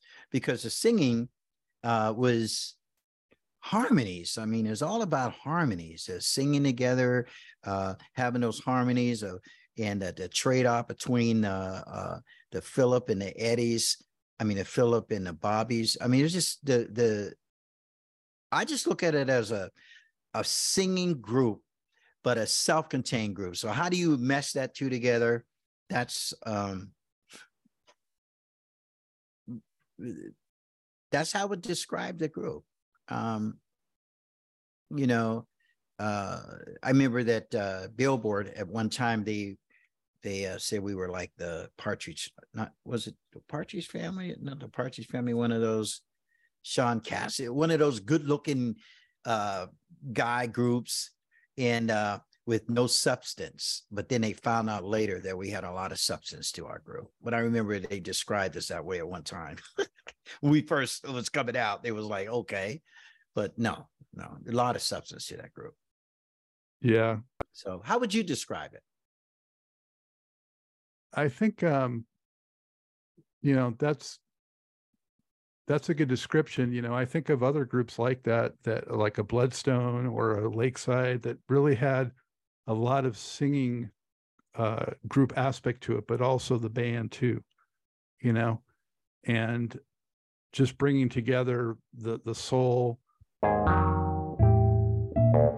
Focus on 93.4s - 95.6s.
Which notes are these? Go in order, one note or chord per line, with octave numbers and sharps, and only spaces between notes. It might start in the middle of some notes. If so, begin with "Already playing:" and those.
D#2 G#2 G#4
F2 D#3 F#3
E2 A2 G#3 E4 G4
A#2 A#3 D4 E5
D2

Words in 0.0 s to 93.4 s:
because the singing uh, was harmonies. I mean, it's all about harmonies, uh, singing together, uh, having those harmonies, of, and uh, the trade off between uh, uh, the Philip and the Eddies. I mean, the Philip and the Bobbies. I mean, it's just the the. I just look at it as a a singing group, but a self-contained group. So how do you mesh that two together? That's um, that's how I would describe the group. Um, you know, uh, I remember that uh, Billboard at one time they they uh, said we were like the Partridge. Not was it the Partridge Family? Not the Partridge Family. One of those Shaun Cassidy. One of those good looking uh, guy groups, and uh, with no substance. But then they found out later that we had a lot of substance to our group. But I remember they described us that way at one time. when we first was coming out, they was like, okay. But no, no, a lot of substance to that group. Yeah. So how would you describe it? I think um you know that's that's a good description. You know, I think of other groups like that, that like a Bloodstone or a Lakeside that really had a lot of singing uh, group aspect to it, but also the band too, you know, and just bringing together the the soul